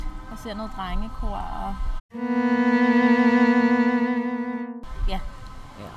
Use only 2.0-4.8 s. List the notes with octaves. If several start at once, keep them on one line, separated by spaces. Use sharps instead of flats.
A#3 B3